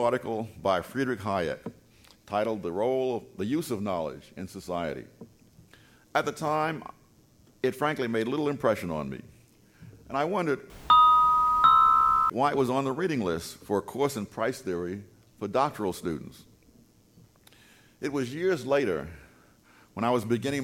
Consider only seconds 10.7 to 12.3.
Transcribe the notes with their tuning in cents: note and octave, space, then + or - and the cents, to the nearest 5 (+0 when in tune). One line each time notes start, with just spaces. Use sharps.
B5 -25 D#6 +10
C6 -5 E6 +0